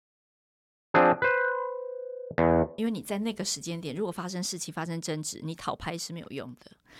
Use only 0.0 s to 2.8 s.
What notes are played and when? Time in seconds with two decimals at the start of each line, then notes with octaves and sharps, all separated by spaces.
0.94 F3 C4 D4 G#4
1.22 B4 C5
2.38 E2